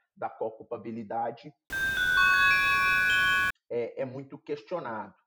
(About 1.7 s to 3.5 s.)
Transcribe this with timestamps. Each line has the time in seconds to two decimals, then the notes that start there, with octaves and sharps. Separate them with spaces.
1.73 G6
1.97 F#6
2.17 C#6
2.33 G#6
2.51 D7
3.10 G7